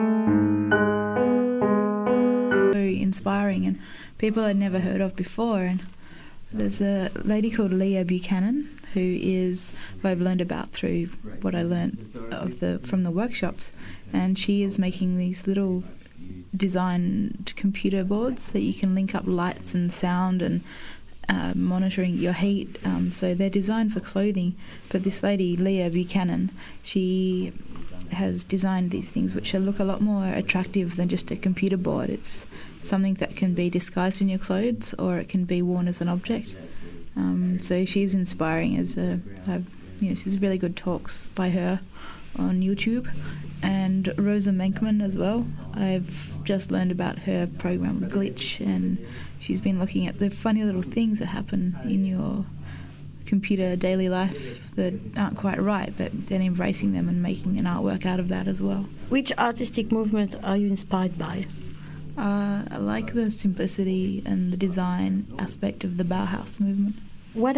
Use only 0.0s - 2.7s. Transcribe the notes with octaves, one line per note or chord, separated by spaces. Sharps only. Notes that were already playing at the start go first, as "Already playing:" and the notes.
Already playing: G#3 A3
G#2
G#3 F#6
B3
G#3
B3
G3 F#6